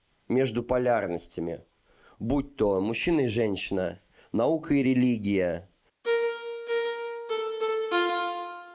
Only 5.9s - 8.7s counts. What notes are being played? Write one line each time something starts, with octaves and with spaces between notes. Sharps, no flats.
A#4
A#4
A4
A4
F4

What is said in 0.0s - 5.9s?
между полярностями. Будь то мужчина и женщина, наука и религия,